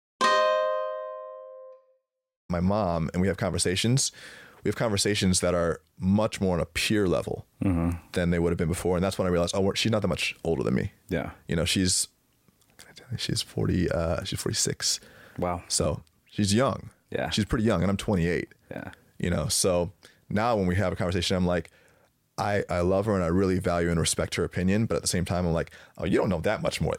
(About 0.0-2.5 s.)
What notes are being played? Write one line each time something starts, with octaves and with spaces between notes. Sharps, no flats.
C5 D#5